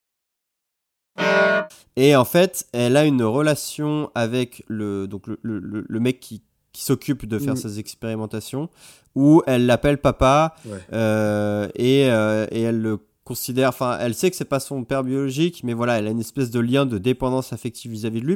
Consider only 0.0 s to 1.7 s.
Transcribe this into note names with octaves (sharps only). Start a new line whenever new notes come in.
C3 F3 G3 A3 D#4